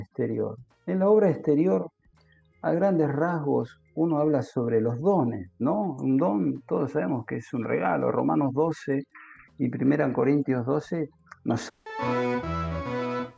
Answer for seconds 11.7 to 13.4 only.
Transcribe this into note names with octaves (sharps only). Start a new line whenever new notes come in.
A4
B2 B3 C#4
E4
F#4
E2 E4
C#4
B2 B3
E4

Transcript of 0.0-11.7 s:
exterior. En la obra exterior, a grandes rasgos, uno habla sobre los dones, ¿no? Un don, todos sabemos que es un regalo. Romanos 12 y 1 Corintios 12 nos